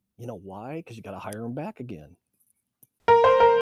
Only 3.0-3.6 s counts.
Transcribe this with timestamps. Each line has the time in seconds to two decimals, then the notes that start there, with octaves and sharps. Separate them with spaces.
3.08 A#4
3.24 C5
3.40 A#4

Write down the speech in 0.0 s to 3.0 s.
You know why? Because you got to hire them back again.